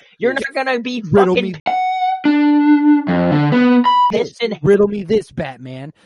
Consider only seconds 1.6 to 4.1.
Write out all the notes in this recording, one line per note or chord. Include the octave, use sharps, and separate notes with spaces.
F#5
D4
F2
D3
B3
B5